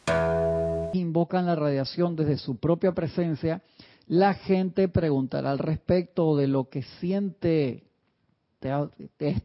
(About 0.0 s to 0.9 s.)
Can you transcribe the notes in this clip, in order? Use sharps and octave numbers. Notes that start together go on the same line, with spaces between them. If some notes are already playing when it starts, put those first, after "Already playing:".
E2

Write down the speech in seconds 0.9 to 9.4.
invocan la radiación desde su propia presencia, la gente preguntará al respecto de lo que siente. Es